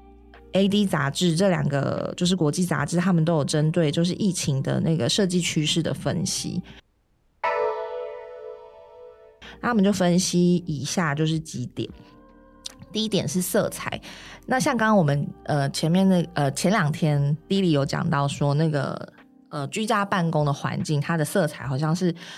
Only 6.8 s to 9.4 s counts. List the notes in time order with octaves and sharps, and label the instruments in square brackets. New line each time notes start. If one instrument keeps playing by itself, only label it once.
[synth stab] A4 B4 D5 E5 A#5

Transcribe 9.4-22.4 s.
那他们就分析以下就是几点。第一点是色彩，那像刚刚我们呃前面那呃前两天 d i l 有讲到说那个 呃居家办公的环境，它的色彩好像是